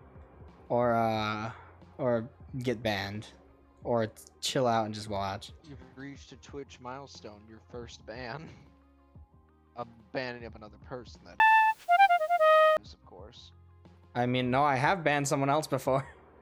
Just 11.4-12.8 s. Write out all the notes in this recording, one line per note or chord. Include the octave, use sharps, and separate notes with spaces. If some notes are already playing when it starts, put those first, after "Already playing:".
Already playing: A5
F5
G5
F5
D#5
F5
D#5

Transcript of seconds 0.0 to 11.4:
or uh or get banned or chill out and just watch. You've reached a Twitch milestone, your first ban. A banning of another person, that